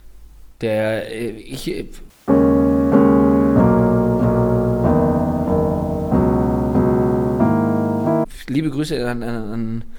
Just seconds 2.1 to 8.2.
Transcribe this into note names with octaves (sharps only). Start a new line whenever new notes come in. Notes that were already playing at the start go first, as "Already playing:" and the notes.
D#2 C#3 G#3 C#4
D#2 C#3 G#3 C#4
B1 A#2 F#3 A#3
B1 A#2 F#3 A#3
F#1 E2 D#3
F#1 E2 D#3
C#2 B2 F#3
C#2 B2 F#3
G#2 D#3 A#3 E4
D#3 A#3 E4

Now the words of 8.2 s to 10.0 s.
liebe Grüße an, an,